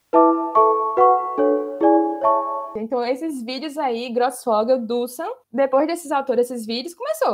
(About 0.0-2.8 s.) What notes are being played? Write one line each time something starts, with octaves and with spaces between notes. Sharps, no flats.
E4 B4 E5 A5 D6
A4 E5 A5 C#6
F#4 B4 F#5 C#6
D4 A4 C#5
E4 G#4 D5 G#5
C#5 E5 A5 C#6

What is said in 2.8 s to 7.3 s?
Então, esses vídeos aí, Grossfogel, Dussan, depois desses autores, desses vídeos, começou.